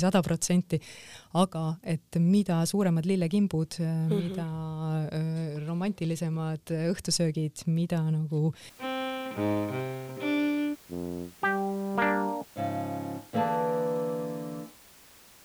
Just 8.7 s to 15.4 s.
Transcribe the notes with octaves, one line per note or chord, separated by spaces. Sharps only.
C4
G#2
C3
D4
F2
G3 G4
A#3 D4
G#2 C#3 F3
D3 E3 A#3 G#4 B4 A5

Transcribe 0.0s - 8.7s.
sada protsenti, aga et mida suuremad lillekimbud mm, -hmm. mida äh, romantilisemad õhtusöögid, mida nagu